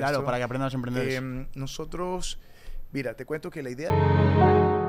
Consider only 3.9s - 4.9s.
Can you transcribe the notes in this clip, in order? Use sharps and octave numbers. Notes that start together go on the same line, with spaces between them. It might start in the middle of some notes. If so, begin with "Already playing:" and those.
Already playing: F#2 C#3 E3 G#3 D#4 A4
F#4
G#4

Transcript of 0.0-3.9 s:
Claro, esto. para que aprendan los emprendedores. Eh, nosotros, mira, te cuento que la idea